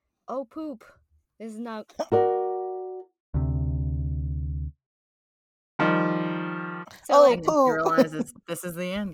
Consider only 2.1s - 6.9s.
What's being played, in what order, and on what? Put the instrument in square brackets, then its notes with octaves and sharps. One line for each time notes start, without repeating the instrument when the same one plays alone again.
[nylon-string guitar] F#4 A#4 D5
[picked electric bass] D2 C3
[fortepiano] D#3 F3 G3 D#4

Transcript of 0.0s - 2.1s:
Oh poop, this is not.